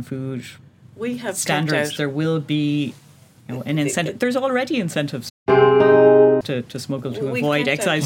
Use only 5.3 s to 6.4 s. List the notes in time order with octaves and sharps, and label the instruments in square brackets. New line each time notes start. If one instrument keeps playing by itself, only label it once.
[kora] C3 C4 [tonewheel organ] G#4
[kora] D#4